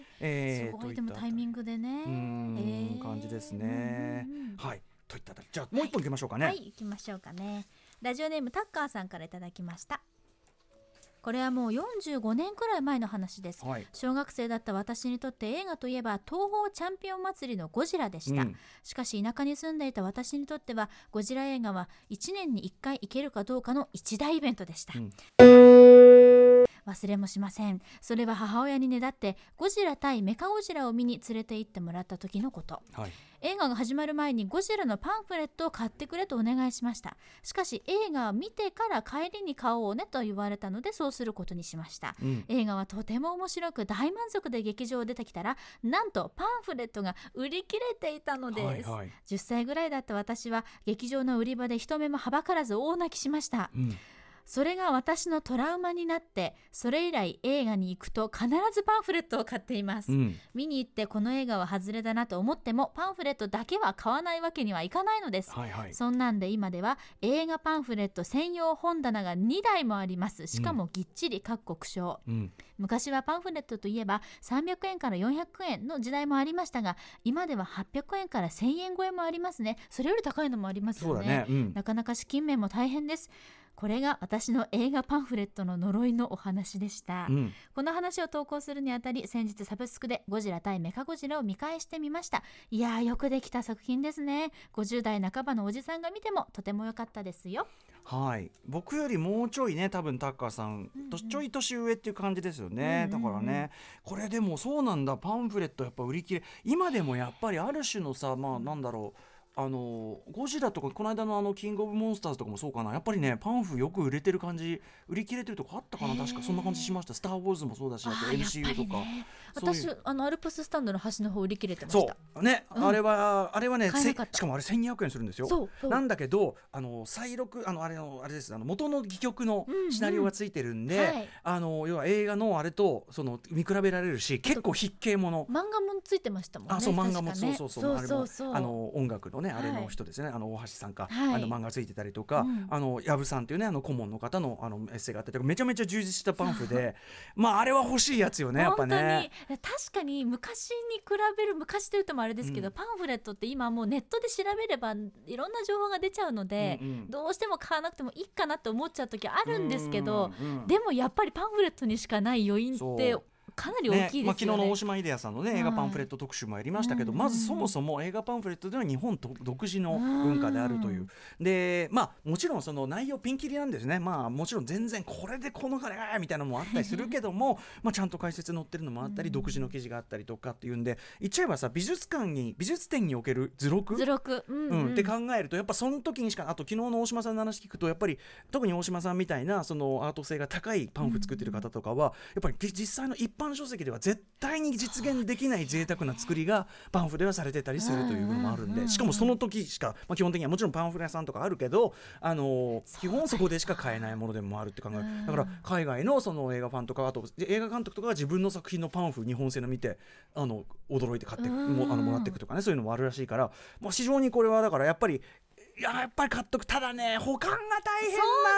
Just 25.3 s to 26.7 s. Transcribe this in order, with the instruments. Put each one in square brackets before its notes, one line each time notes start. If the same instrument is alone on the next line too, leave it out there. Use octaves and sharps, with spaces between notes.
[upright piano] B3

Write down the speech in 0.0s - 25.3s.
えー、すごいでもタイミングでね。うん、感じですね。はいといったじゃあもう一本いきましょうかね。はい、いきましょうかね。ラジオネームタッカーさんからいただきました。これはもう45年くらい前の話です、はい、小学生だった私にとって映画といえば東宝チャンピオン祭りのゴジラでした、うん、しかし田舎に住んでいた私にとってはゴジラ映画は1年に1回行けるかどうかの一大イベントでした、うん、